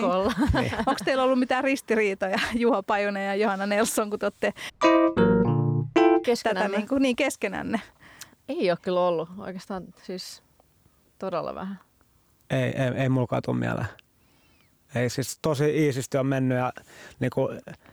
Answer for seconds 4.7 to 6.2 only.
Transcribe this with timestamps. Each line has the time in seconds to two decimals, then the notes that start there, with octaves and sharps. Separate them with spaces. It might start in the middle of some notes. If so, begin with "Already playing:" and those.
4.81 E4 C5 D#5 B5 D6
5.17 A1 F#3 A#3 A#4
5.45 A#2 D3
5.96 E4 F4 A4 G5